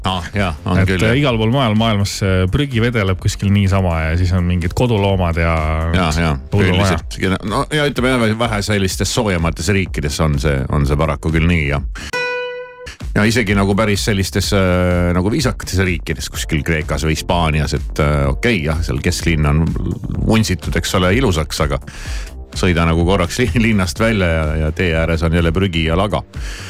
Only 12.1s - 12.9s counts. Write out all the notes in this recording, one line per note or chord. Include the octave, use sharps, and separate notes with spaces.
B4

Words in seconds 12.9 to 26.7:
ja isegi nagu päris sellistes äh, nagu viisakates riikides kuskil Kreekas või Hispaanias, et äh, okei okay, jah, seal kesklinn on vunsitud, eks ole, ilusaks, aga sõida nagu korraks linnast välja ja, ja tee ääres on jälle prügi ja laga